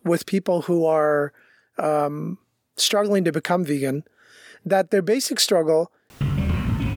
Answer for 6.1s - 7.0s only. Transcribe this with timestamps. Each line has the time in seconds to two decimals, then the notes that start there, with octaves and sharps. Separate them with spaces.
6.20 F#1 C#2
6.37 E1 D#2 F#3 G3
6.52 C#2 B2
6.64 A1 A2
6.80 F1 C2 C#4